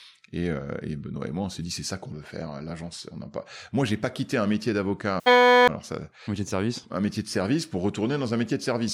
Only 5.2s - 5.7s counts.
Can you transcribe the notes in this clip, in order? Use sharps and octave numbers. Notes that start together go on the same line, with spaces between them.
B3